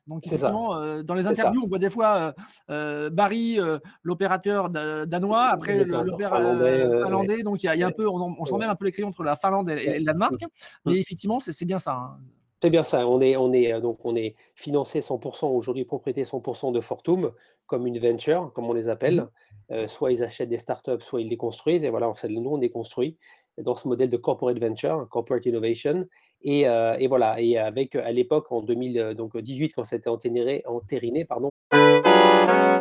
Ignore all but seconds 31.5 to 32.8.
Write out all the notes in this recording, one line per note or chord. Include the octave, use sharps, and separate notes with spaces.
D3 B4
F#3 G3 D4 F4 G#4 B4
F#3 G#3 B3 C#4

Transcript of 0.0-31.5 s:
Donc, effectivement, euh, dans les interviews, on voit des fois euh, euh Barry, euh, l'opérateur danois, après l'opérateur finlandais. Donc, il y, a un peu, on, on s'en mêle un peu les crayons entre la Finlande et, le Danemark. Mais effectivement, c'est bien ça. Hein. C'est bien ça. On est, on est, donc, on est financé 100% aujourd'hui, propriété 100% de Fortum, comme une venture, comme on les appelle. Mmh. soit ils achètent des startups, soit ils les construisent. Et voilà, nous, on est construit. dans ce modèle de corporate venture, corporate innovation. Et, euh, et voilà, et avec à l'époque, en 2018, quand c'était entériné, entériné, pardon,